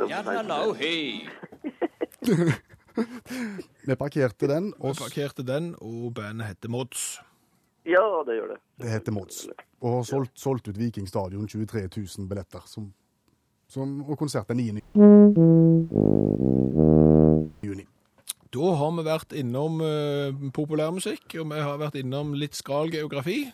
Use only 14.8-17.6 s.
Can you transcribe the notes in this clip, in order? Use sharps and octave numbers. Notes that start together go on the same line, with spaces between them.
G#3
E3
G#1
C2
D#2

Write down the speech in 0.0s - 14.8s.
Ja, hallo, stilt. Vi parkerte den, og Vi parkerte den, og bandet heter Mods. Ja, det gjør det. det heter Mods. Og har solgt, solgt ut Viking Stadion 23 000 billetter, som, som, og konsert den 9.